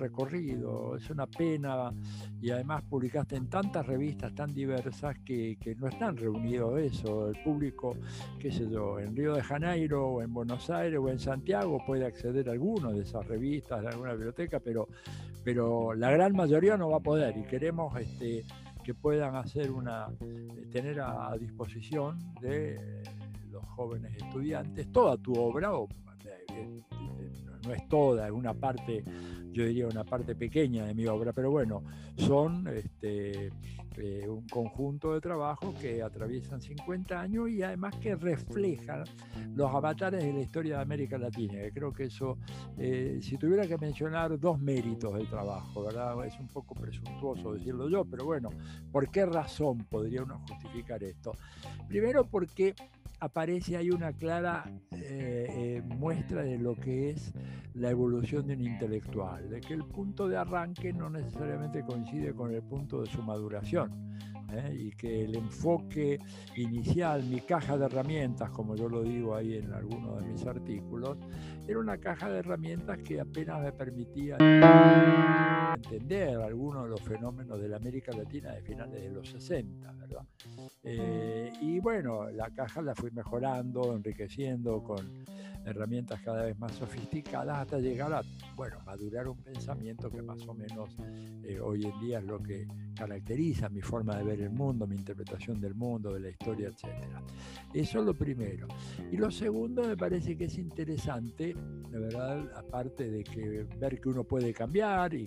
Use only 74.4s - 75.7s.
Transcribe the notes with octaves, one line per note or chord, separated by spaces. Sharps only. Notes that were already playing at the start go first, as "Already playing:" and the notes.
Already playing: D#3 D#4
E3 E4